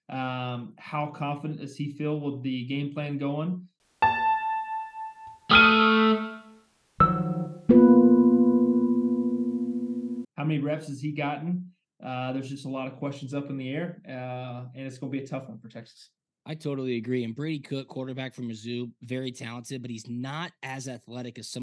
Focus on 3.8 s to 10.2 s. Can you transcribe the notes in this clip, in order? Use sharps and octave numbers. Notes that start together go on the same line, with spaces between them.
A5
A3 D#6 F6 D#7
D#3 F3 F#3 E6
A#3 B3 F4 B4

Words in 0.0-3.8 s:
Um, how confident does he feel with the game plan going?